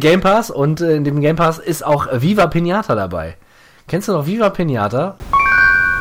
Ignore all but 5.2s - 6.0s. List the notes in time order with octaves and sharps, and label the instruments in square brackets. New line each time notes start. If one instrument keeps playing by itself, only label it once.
[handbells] C#6
D7
G6
F#6
G6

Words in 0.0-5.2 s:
Game Pass und äh, in dem Game Pass ist auch Viva Pinata dabei. Kennst du noch Viva Pinata?